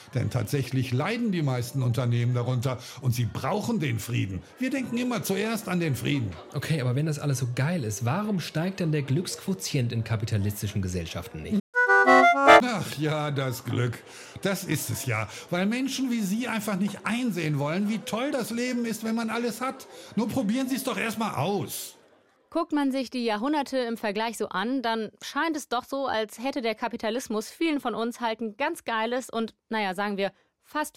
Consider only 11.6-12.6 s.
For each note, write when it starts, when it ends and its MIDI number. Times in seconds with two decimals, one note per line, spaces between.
11.76 11.85 71
11.88 12.02 67
11.88 12.02 71
12.06 12.20 60
12.06 12.20 66
12.06 12.20 76
12.22 12.31 77
12.34 12.47 61
12.47 12.56 64
12.47 12.56 69
12.47 12.56 74
12.47 12.56 75
12.47 12.56 77
12.47 12.56 79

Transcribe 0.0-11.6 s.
Denn tatsächlich leiden die meisten Unternehmen darunter und sie brauchen den Frieden. Wir denken immer zuerst an den Frieden. Okay, aber wenn das alles so geil ist, warum steigt dann der Glücksquotient in kapitalistischen Gesellschaften nicht?